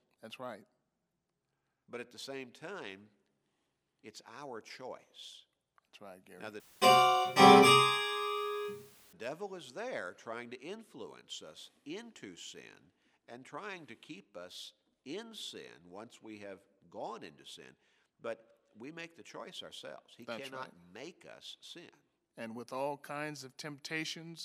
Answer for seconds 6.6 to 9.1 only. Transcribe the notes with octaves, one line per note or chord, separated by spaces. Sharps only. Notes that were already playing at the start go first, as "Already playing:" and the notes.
F#4 C5 D5 F5
E2 B2 G3 A3 C4 D4
G#4 A#5 C6 D6